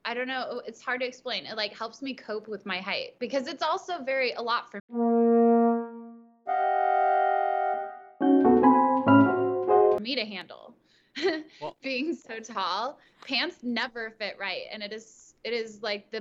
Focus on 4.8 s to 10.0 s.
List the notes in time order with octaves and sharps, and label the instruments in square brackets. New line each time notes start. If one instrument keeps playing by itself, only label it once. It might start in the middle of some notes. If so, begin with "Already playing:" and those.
[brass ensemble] A#3
[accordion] G4 D#5 F5 F#5
[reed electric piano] C#4 D#4 F#4 G6
C#2 B3 F#4 A4
C4 C5 G#5 B5
A2 C#4 G4 E5 B5 F6
F#4 C5
F#4 G#4 C5 D#5 F#5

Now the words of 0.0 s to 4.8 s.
I don't know. It's hard to explain. It like helps me cope with my height because it's also very a lot for